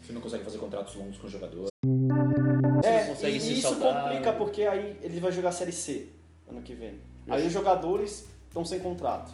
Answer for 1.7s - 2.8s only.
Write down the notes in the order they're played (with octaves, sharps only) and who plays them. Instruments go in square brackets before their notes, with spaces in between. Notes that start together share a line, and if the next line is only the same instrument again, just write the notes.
[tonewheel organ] C3
D4
C3
D4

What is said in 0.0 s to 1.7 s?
Você não consegue fazer contratos longos com jogadores.